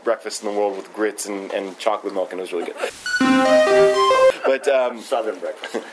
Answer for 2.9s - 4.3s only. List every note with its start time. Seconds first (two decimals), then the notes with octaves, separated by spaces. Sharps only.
3.06 F#6
3.21 C4
3.45 D#5
3.67 G4
3.94 C6
4.10 C5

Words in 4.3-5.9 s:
But um, Southern breakfast.